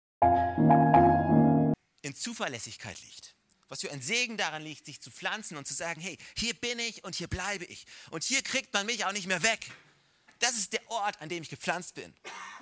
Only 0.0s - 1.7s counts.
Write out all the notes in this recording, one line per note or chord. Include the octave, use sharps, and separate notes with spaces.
F2 F5 G#5
D#3 A#3 C#4
F5 G#5
F2 F5 G#5
D#3 A#3 C#4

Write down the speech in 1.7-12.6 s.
in Zuverlässigkeit liegt. Was für ein Segen daran liegt, sich zu pflanzen und zu sagen, hey, hier bin ich und hier bleibe ich. Und hier kriegt man mich auch nicht mehr weg. Das ist der Ort, an dem ich gepflanzt bin.